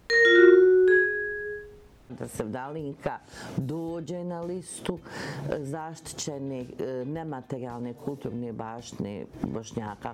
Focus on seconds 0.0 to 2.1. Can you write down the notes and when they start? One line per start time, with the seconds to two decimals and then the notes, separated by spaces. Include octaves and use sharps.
0.10 A#4
0.25 F4
0.35 F#4
0.88 G#4